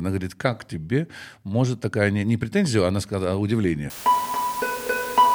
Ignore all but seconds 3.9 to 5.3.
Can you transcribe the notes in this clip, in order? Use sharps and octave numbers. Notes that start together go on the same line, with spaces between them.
B5
B5
B4
B4
B5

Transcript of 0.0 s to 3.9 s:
Она говорит, как тебе может такая... Не, не претензию, она сказала, а удивление.